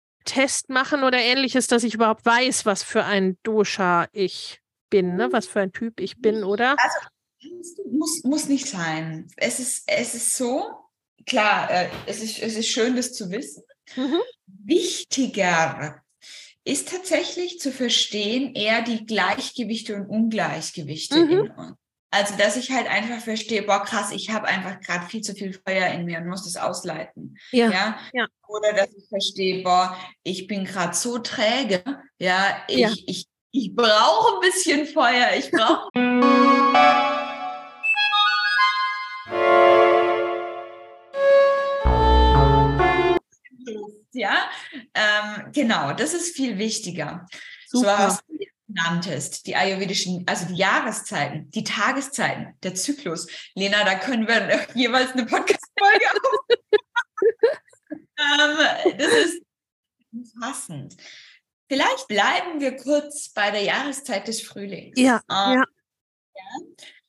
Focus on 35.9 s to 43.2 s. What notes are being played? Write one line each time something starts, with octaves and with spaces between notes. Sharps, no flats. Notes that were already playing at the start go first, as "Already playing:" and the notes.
B3
C#4
D5 E5 F#5 G#5
E7
G#5
D#6
F#6
G#6
C6
F4 A4 C#5 D5 E5 F5
C#5
B1 A4
C#3
F4 F#4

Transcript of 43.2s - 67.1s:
ein bisschen Luft, ja. Ähm, genau, das ist viel wichtiger. Super. So was du nanntest, die ayurvedischen, also die Jahreszeiten, die Tageszeiten, der Zyklus. Lena, da können wir jeweils eine Podcast-Folge ähm, das ist umfassend. Vielleicht bleiben wir kurz bei der Jahreszeit des Frühlings. Ja, ähm, ja. ja.